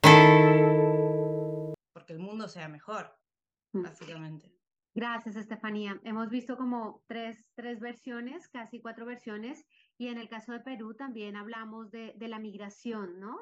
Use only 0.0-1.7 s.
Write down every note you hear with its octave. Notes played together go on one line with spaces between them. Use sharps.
D#3 E4 A4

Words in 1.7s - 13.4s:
porque el mundo sea mejor, mm. básicamente. Gracias, Estefanía. Hemos visto como tres, tres versiones, casi cuatro versiones, y en el caso de Perú también hablamos de, de la migración, ¿no?